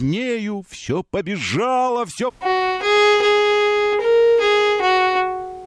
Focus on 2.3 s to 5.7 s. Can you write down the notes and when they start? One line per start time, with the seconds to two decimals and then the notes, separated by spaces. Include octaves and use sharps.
2.43 F#4
2.82 G#4
3.22 G#4
4.01 A#4
4.40 G#4
4.81 F#4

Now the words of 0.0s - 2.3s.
нею все побежало, все